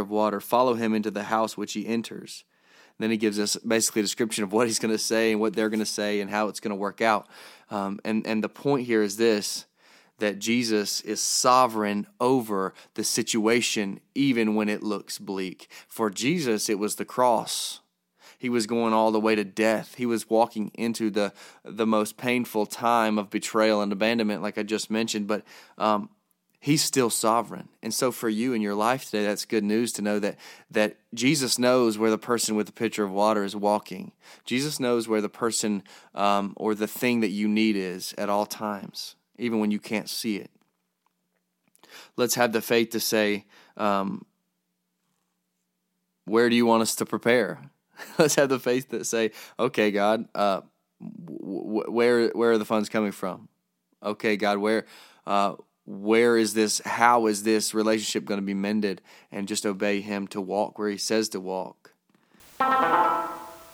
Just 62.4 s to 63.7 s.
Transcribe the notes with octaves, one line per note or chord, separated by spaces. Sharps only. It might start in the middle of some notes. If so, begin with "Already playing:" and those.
C4
C4
E3
F3
E4